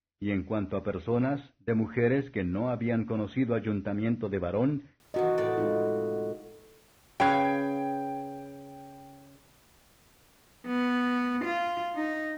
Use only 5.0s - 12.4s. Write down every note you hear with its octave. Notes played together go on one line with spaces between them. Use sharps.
C3 D#3 E3 F#4 D#5
A2 D5 A5
G#3 D#4 F4
C#3 B4 F5 G5 G#6
B3
F4
D#4